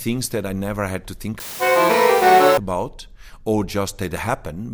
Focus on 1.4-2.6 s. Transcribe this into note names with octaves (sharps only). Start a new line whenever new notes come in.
F#4 C5 F#5
F3 E4
A3 A#3 B4
G4
F#3 A3 F#4
D3 C#5 E6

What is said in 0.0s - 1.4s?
things that I never had to think